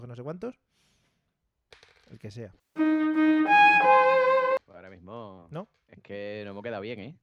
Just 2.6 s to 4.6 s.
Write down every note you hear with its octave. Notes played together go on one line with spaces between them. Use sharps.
D#4
D#4
G#5
C5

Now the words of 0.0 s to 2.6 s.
que no sé cuántos. El que sea.